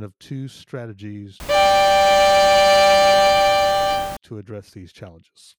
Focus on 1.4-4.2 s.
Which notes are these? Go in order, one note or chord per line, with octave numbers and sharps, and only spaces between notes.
D5 G5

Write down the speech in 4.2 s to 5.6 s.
to address these challenges.